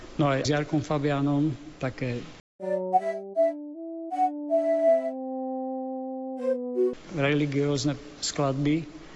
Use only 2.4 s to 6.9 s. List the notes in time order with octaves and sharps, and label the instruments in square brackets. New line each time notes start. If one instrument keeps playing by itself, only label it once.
[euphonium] F#3 [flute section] D5
[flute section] F#5
[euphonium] G3 [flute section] E5
[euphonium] D4 [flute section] E5
[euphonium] E4
[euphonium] D4 [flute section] F#5
[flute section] E5
[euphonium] C4
[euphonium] B3 [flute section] C5
[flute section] F#4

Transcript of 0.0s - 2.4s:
No aj s Jarkom Fabianom také